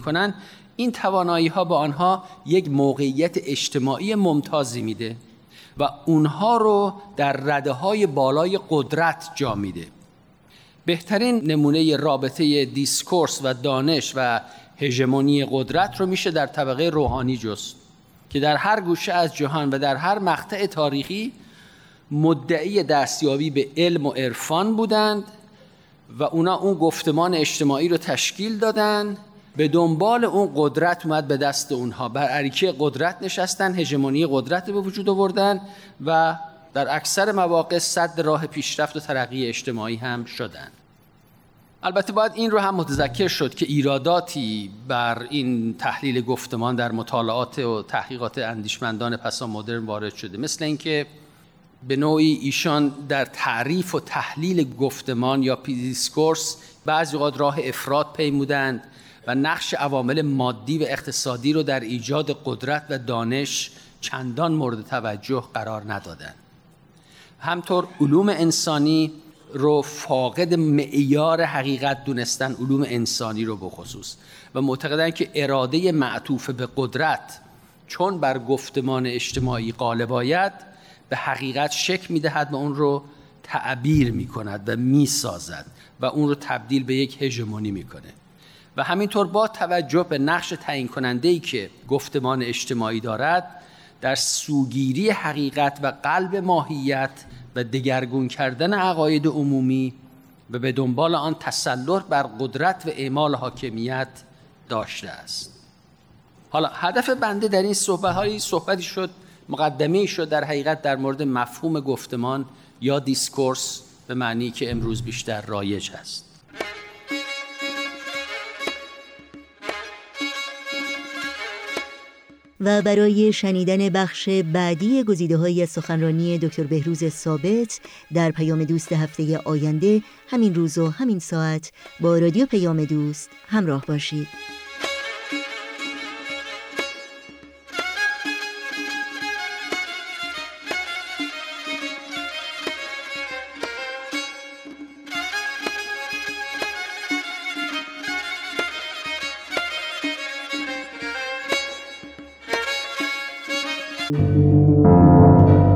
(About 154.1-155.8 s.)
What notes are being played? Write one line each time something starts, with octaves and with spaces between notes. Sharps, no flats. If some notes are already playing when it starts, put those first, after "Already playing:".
Already playing: D3
G1
D3
D3
D3
F2
D3
G1
G1